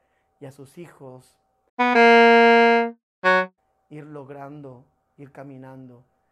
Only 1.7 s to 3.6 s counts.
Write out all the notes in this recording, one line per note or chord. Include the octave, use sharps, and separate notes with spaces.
B3
A#3
F#3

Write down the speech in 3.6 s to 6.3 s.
ir logrando, ir caminando.